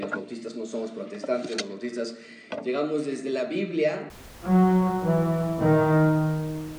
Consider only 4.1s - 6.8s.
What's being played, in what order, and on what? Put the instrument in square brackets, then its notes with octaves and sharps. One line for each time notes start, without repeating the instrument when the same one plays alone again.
[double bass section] F#3
E3
D#3